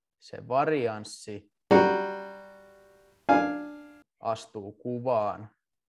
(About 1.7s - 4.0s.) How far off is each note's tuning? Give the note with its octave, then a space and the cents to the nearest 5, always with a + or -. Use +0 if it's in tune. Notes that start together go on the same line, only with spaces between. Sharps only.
G3 +0 F#4 +0 A#5 +0
D4 +5 F5 +0 G#5 +0